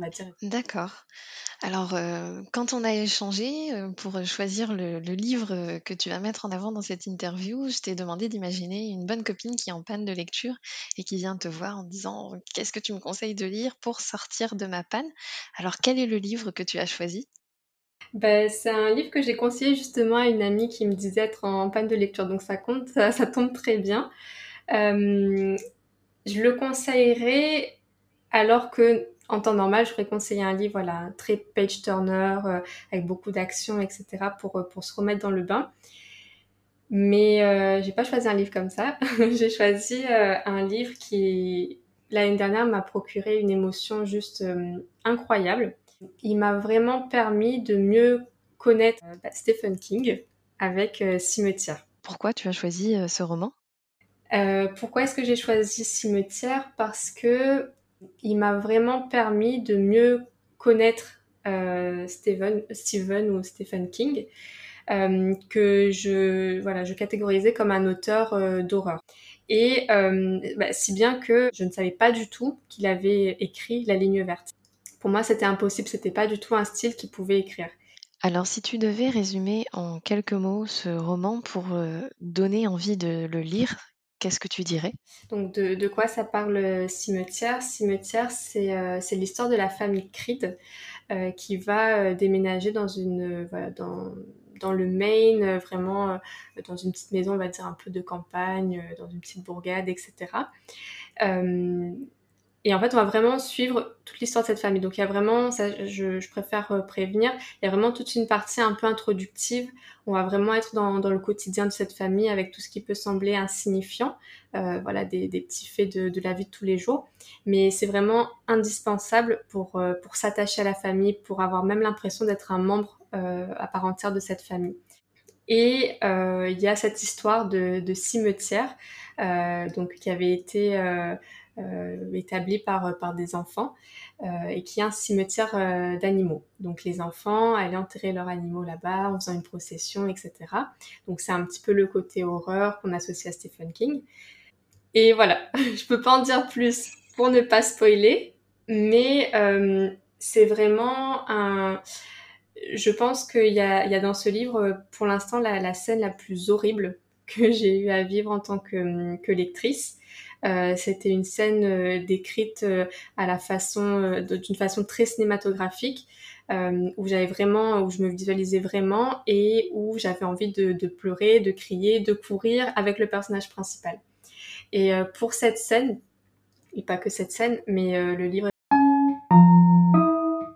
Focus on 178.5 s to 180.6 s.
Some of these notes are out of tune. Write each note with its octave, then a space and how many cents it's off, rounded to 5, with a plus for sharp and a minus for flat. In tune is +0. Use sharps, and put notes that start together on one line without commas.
C#4 +0 G#5 +40
F3 +0 A#5 -20
E4 -30 E5 +0 D#6 +0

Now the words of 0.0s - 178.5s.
on va dire. D'accord. Alors, euh, quand on a échangé euh, pour choisir le, le, livre que tu vas mettre en avant dans cette interview, je t'ai demandé d'imaginer une bonne copine qui est en panne de lecture et qui vient te voir en disant Qu'est-ce que tu me conseilles de lire pour sortir de ma panne? Alors, quel est le livre que tu as choisi? Ben, c'est un livre que j'ai conseillé justement à une amie qui me disait être en panne de lecture, donc ça compte, ça, ça tombe très bien. Euh, je le conseillerais alors que en temps normal, je pourrais conseiller un livre, voilà, très page turner, avec beaucoup d'action, etc., pour, pour se remettre dans le bain. Mais euh, j'ai pas choisi un livre comme ça. j'ai choisi un livre qui, l'année dernière, m'a procuré une émotion juste incroyable. Il m'a vraiment permis de mieux connaître bah, Stephen King avec Cimetière. Pourquoi tu as choisi ce roman? Euh, pourquoi est-ce que j'ai choisi Cimetière? Parce que il m'a vraiment permis de mieux connaître euh, Stephen, Stephen ou Stephen King, euh, que je voilà je catégorisais comme un auteur d'horreur. Et bah, si bien que je ne savais pas du tout qu'il avait écrit La Ligne verte. Pour moi, c'était impossible, c'était pas du tout un style qu'il pouvait écrire. Alors, si tu devais résumer en quelques mots ce roman pour donner envie de le lire, Qu'est-ce que tu dirais? Donc de, de, quoi ça parle euh, Cimetière? Cimetière, c'est euh, l'histoire de la famille Creed euh, qui va euh, déménager dans une dans, dans le Maine, vraiment dans une petite maison, on va dire un peu de campagne, dans une petite bourgade, etc. Et en fait, on va vraiment suivre toute l'histoire de cette famille. Donc, il y a vraiment, ça, je, je, préfère euh, prévenir, il y a vraiment toute une partie un peu introductive. On va vraiment être dans, dans le quotidien de cette famille avec tout ce qui peut sembler insignifiant, euh, voilà, des, des, petits faits de, de, la vie de tous les jours. Mais c'est vraiment indispensable pour, euh, pour s'attacher à la famille, pour avoir même l'impression d'être un membre euh, à part entière de cette famille. Et euh, il y a cette histoire de, de cimetière, donc qui avait été euh, établi par, par des enfants euh, et qui est un cimetière euh, d'animaux. Donc les enfants allaient enterrer leurs animaux là-bas en faisant une procession, etc. Donc c'est un petit peu le côté horreur qu'on associe à Stephen King. Et voilà, je peux pas en dire plus pour ne pas spoiler, mais euh, c'est vraiment un. Je pense qu'il y a, y a dans ce livre, pour l'instant, la, la scène la plus horrible que j'ai eu à vivre en tant que, que lectrice. Euh, c'était une scène euh, décrite euh, à la façon, d'une façon très cinématographique, où j'avais vraiment, où je me visualisais vraiment et où j'avais envie de, de, pleurer, de crier, de courir avec le personnage principal. Et pour cette scène, et pas que cette scène, mais le livre